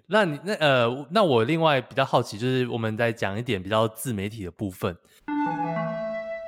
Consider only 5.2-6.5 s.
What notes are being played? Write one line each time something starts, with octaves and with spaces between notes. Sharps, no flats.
D4
A5
E3 G#5
E3 E5
A3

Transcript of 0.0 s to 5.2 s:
那你那呃，那我另外比较好奇，就是我们在讲一点比较自媒体的部分。